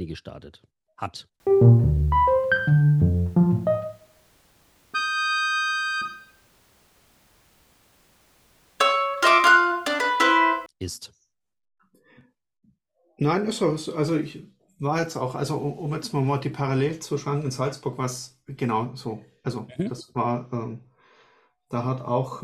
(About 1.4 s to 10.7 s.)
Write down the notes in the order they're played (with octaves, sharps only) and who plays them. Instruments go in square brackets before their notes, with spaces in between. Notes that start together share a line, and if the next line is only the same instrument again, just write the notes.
[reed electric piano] G4
A#2
D2
B5
C5
G6
D3
F2
F3
A2
D#5
[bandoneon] D#6 G6
[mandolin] C#5 C#6 E6
F4 D#5 E5 D6
F4 F5 F#6
D4
B4
E4 B4 C5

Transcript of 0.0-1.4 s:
gestartet hat,